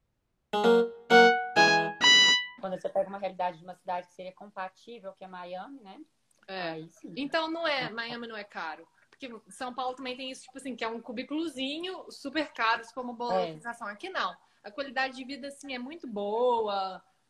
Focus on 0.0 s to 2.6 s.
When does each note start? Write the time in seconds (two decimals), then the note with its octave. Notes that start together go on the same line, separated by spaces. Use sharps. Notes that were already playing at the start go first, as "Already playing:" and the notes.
0.53 G#3
0.64 F#3 A#3
1.11 F#3 A#3 F#5
1.57 E3 G#3 G#5
2.03 B5